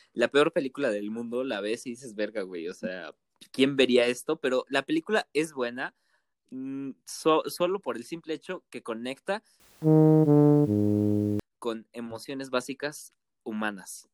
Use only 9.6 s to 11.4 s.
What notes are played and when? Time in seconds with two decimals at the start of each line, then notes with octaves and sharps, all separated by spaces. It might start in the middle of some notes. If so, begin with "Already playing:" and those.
9.84 D#3
10.26 D3
10.68 G#2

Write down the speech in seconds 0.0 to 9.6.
la peor película del mundo la ves y dices, verga, güey. O sea, ¿quién vería esto? Pero la película es buena mm, so, solo por el simple hecho que conecta